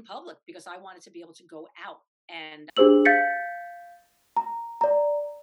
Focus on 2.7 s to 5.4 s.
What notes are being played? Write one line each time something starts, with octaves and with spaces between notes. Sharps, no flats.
D4 G4 G#4 C5 E6 F#7
F5 G6 A6 B6 C#7
A#5
D5 A#5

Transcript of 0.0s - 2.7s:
public because i wanted to be able to go out and